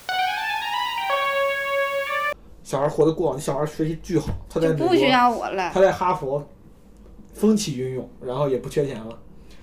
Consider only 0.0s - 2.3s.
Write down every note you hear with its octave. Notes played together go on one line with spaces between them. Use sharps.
F#5
G5
G#5
A5
G#5
A#5
B5
A#5
G5
C#5
D5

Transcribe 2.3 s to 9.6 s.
小孩儿活得过好，你小孩儿学习巨好，他在就不需要我了。他在哈佛风起云涌，然后也不缺钱了。